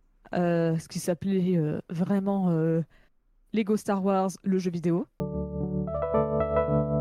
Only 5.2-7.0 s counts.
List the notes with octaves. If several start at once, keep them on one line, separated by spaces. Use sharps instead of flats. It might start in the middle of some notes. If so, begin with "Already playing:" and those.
Already playing: D2 D3 F#3 A4 D5
D2
D3 F#3
D2 E5
D5
B4 E5
D3 A3 A4 D5
D2 E5
B4 E5
D3 A3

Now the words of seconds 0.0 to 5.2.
Euh, ce qui s'appelait vraiment Lego Star Wars, le jeu vidéo.